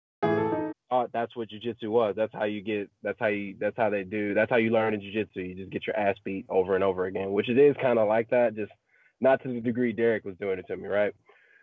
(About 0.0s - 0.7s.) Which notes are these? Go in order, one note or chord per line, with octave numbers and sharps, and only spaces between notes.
A2 E3 G#4
A4
D#4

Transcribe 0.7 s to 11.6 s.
thought that's what jujitsu was. That's how you get. That's how you. That's how they do. That's how you learn in jujitsu. You just get your ass beat over and over again, which it is kind of like that. Just not to the degree Derek was doing it to me, right?